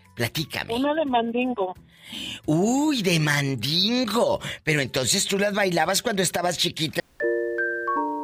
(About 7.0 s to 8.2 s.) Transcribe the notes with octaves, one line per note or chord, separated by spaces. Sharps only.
F4 A#4 D5 A6
G6
C#6
D4 A4 D5 A#5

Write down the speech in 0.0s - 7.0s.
Platícame. Una de Mandingo. Uy, de mandingo. Pero entonces tú las bailabas cuando estabas chiquita